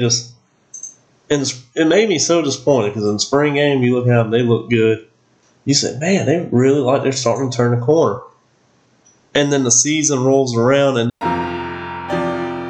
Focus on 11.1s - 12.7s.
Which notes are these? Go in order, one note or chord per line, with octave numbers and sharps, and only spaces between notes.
G1 F2 C3 F3 F5 A#5
C3 F3 D5 G5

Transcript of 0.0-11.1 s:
just, and it made me so disappointed because in spring game, you look at them, they look good. You say, man, they really like they're starting to turn the corner. And then the season rolls around and